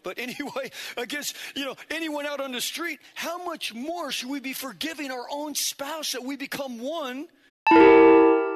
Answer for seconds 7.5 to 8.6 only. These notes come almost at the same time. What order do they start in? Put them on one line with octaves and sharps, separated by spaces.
A5 E4 A#4 G4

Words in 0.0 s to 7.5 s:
but anyway, against, you know, anyone out on the street, how much more should we be forgiving our own spouse that we become one